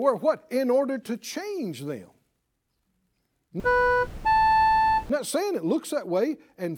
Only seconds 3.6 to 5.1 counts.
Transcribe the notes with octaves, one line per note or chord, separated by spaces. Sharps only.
B4
A5